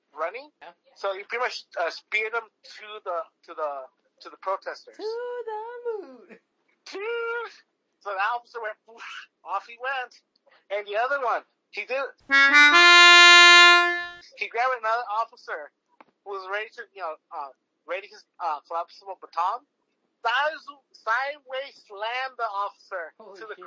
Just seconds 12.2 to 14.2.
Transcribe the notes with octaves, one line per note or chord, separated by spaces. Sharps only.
C#4
D4
F4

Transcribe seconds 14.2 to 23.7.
he grabbed another officer who was ready to, you know, uh, ready his, uh, collapsible baton. Sideways, sideways slammed the officer Holy to the shit.